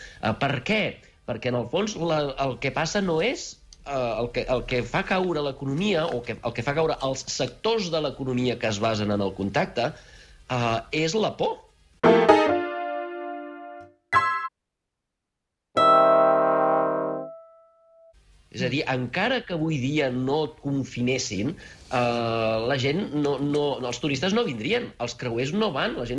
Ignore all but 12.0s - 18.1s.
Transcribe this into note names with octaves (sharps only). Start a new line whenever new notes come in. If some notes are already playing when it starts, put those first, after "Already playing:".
F3 A3 A#3 E4 G4 A4
D#4 G#4 A4
D4 F4
C6 E6 G#6 B6
D#3 G3 C4 E5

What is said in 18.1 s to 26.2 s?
És a dir, encara que avui dia no confinessin, Uh, la gent, no, no, els turistes no vindrien, els creuers no van, la gent